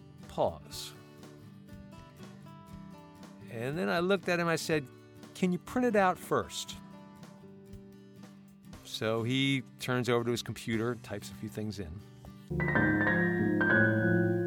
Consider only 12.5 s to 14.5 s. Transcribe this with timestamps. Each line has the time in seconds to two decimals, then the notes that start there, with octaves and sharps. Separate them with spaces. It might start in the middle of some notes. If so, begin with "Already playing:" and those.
Already playing: D2 F3
12.60 B6
12.68 A#6
12.75 G#2 G6 A6
13.01 A6
13.07 F3 G#6 A#6
13.39 G#2
13.61 G6
13.70 A2 F#6 G#6
14.02 F3